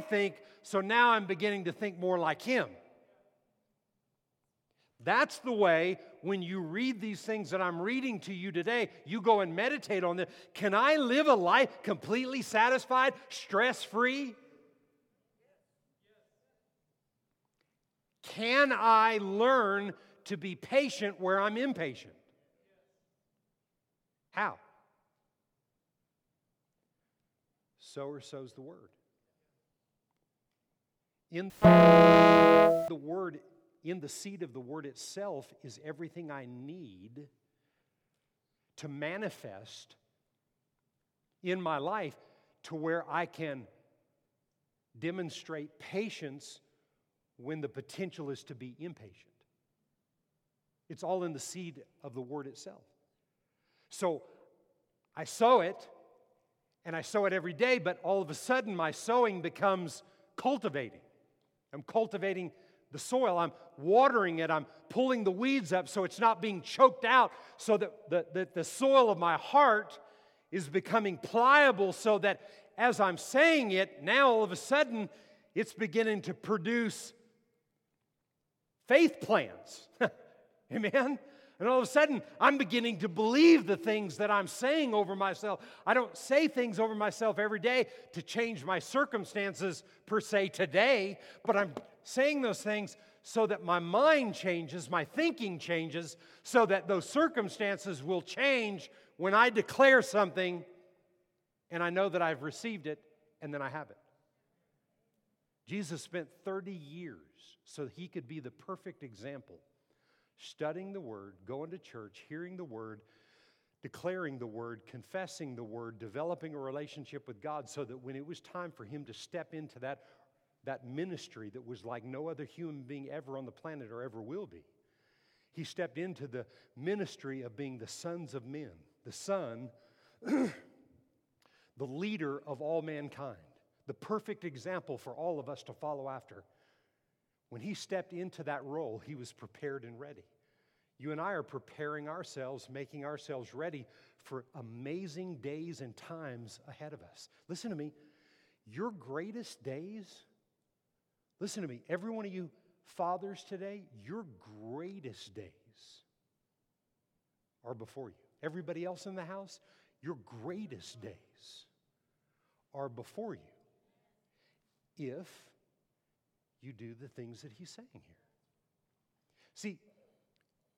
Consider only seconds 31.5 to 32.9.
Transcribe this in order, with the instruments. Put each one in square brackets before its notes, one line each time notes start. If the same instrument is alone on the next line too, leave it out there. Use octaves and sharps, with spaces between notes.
[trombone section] E3 [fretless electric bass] F3 [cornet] G#3 [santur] E5